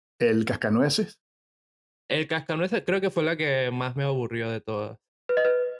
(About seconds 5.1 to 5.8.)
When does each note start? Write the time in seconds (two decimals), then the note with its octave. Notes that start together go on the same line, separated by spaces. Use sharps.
5.29 B4
5.37 D#5
5.45 B4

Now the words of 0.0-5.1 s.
¿El cascanueces? El cascanueces creo que fue la que más me aburrió de todas.